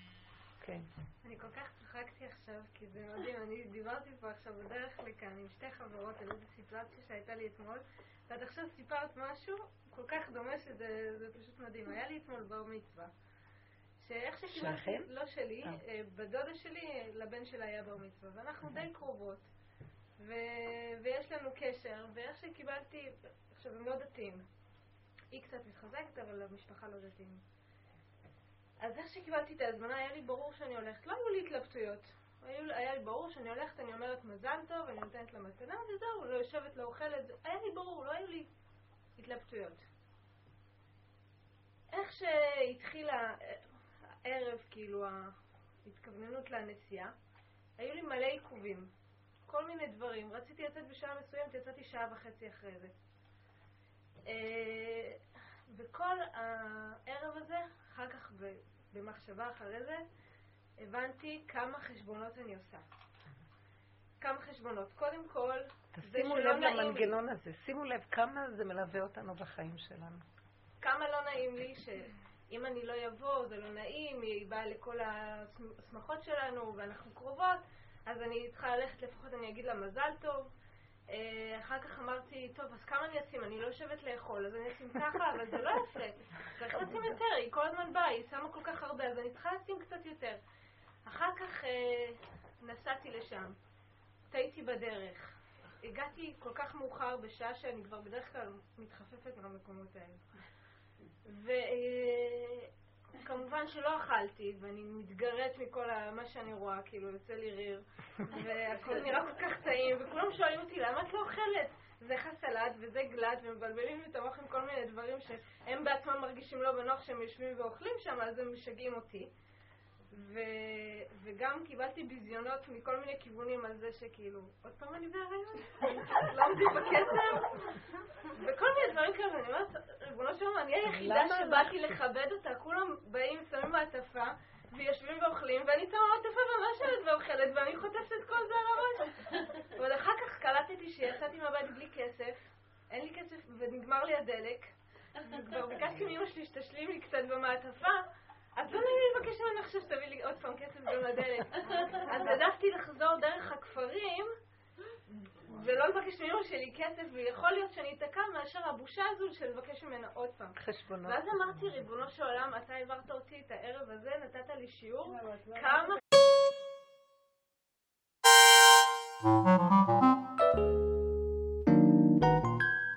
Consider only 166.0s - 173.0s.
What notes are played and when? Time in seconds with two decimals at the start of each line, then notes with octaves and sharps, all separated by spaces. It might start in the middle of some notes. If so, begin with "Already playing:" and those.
166.12 C#5
168.25 A#4 G5 C6
169.22 A2
169.44 F#3
169.58 F3
169.70 G3
169.88 A#2
170.01 C4
170.38 B4 D5 E5 E6
170.54 D2 G#4
171.67 D#3 F#3 A#3 D4 D#4
172.21 G#1 D#3 B4 F#5 A#5
172.43 A#2 C6
172.60 G6 G#6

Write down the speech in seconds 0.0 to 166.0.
כן. אני כל כך צחקתי עכשיו, כי זה מדהים, אני דיברתי פה עכשיו בדרך לכאן עם שתי חברות על איזו סיטואציה שהייתה לי אתמול, ואת עכשיו סיפרת משהו כל כך דומה שזה פשוט מדהים. היה לי אתמול בר מצווה. שאיך שקיבלתי, לא שלי, אה. אה, בדודה שלי, לבן שלה היה בר מצווה, ואנחנו די קרובות. ו... ויש לנו קשר, ואיך שקיבלתי, עכשיו הם לא דתיים. היא קצת מתחזקת, אבל המשפחה לא דתיים. אז איך שקיבלתי את ההזמנה, היה לי ברור שאני הולכת. לא היו לי התלבטויות. היה לי ברור שאני הולכת, אני אומרת מזל טוב, אני נותנת לה מתנה, וזהו, לא יושבת, לא אוכלת. היה לי ברור, לא היו לי התלבטויות. איך שהתחילה הערב, כאילו, ההתכווננות לנסיעה, היו לי מלא עיכובים. כל מיני דברים. רציתי לצאת בשעה מסוימת, יצאתי שעה וחצי אחרי זה. אה, וכל הערב הזה, אחר כך במחשבה אחרי זה, הבנתי כמה חשבונות אני עושה. כמה חשבונות. קודם כל, תשימו לב למנגנון הזה, שימו לב כמה זה מלווה אותנו בחיים שלנו. כמה לא נעים לי שאם אני לא אבוא זה לא נעים, היא באה לכל השמחות שלנו ואנחנו קרובות, אז אני צריכה ללכת, לפחות אני אגיד לה מזל טוב. אה, אחר כך אמרתי, טוב, אז כמה אני אשים? אני לא יושבת לאכול, אז אני אשים ככה, אבל זה לא יפה. צריך לשים יותר, היא כל הזמן באה, היא שמה כל כך הרבה, אז אני צריכה לשים קצת יותר. אחר כך אה, נסעתי לשם, טעיתי בדרך. הגעתי כל כך מאוחר, בשעה שאני כבר בדרך כלל מתחפפת במקומות האלה. ו... כמובן שלא אכלתי, ואני מתגרת מכל מה שאני רואה, כאילו יוצא לי ריר, והכל נראה כל כך טעים, וכולם שואלים אותי, למה את לא אוכלת? זה חסלת וזה גלת, ומבלבלים את המוח עם כל מיני דברים שהם בעצמם מרגישים לא בנוח שהם יושבים ואוכלים שם, אז הם משגעים אותי. ו... וגם קיבלתי ביזיונות מכל מיני כיוונים על זה שכאילו, עוד פעם אני בהריון? לא עומדים בקצב? וכל מיני דברים כאלה, ואני אומרת, ריבונו שלום, אני היחידה שבאתי לכבד אותה, כולם באים, שמים מעטפה, ויושבים ואוכלים, ואני שמה מעטפה ומאשרת ואוכלת, ואני חוטפת את כל זה על הראש. אבל אחר כך קלטתי שיצאתי מהבית בלי כסף, אין לי כסף ונגמר לי הדלק, וכבר ביקשתי מאמא שלי שתשלים לי קצת במעטפה, אז לא נעים לי לבקש ממנה עכשיו שתביא לי עוד פעם כסף גם לדלק. אז העדפתי לחזור דרך הכפרים, ולא לבקש מאמא שלי כסף, ויכול להיות שאני אתקע מאשר הבושה הזו של לבקש ממנה עוד פעם. חשבונות. ואז אמרתי, ריבונו של עולם, אתה העברת אותי את הערב הזה, נתת לי שיעור, כמה